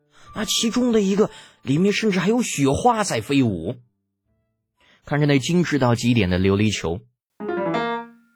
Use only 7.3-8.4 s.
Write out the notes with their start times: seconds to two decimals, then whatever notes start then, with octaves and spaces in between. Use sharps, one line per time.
7.40 G#3
7.48 F4
7.57 G3
7.65 E3
7.74 A#3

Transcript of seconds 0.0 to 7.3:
那其中的一个里面，甚至还有雪花在飞舞。看着那精致到极点的琉璃球。